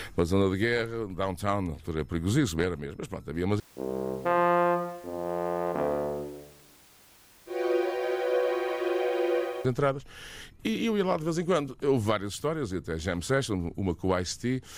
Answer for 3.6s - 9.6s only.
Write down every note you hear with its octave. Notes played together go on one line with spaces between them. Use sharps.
C2
F3
F2
D2
F4 F#4 B4 C#5 D#5 G5